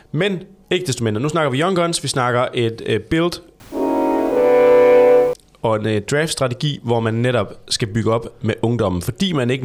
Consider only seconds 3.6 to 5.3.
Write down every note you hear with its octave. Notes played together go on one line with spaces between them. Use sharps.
A#3 C#4 D#4 E4 F#4 G#4
D3 C4 F#4 B4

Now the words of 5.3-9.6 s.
og en øh, draft-strategi, hvor man netop skal bygge op med ungdommen, fordi man ikke